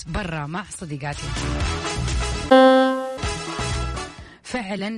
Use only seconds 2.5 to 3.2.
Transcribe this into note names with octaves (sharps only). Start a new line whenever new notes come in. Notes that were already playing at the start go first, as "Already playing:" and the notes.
C4